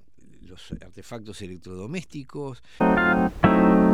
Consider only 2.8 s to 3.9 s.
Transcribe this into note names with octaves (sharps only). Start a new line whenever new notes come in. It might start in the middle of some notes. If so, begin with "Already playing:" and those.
Already playing: F#3 A3 C4 D#4
F4 F5
F#3 A3 C4 D#4 E4 E5